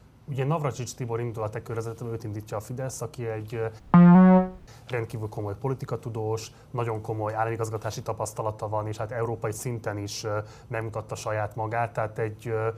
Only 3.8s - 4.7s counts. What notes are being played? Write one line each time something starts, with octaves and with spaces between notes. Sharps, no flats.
F3
F#3